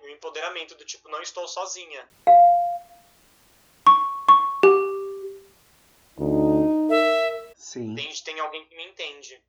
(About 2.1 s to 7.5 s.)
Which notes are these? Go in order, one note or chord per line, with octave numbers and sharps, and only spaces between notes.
F5
C#6
C#6
G4
D2 D#4
A#4 E5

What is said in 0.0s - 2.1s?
Um empoderamento do tipo, não estou sozinha.